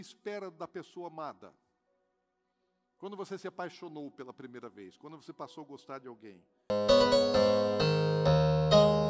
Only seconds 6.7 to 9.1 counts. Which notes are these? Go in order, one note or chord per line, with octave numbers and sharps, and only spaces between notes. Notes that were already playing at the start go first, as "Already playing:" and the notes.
Already playing: G#2
B3 C#5
B4
C#5
G#2
D#3
D#2
G#3 D#5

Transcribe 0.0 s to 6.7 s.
espera da pessoa amada? Quando você se apaixonou pela primeira vez, quando você passou a gostar de alguém,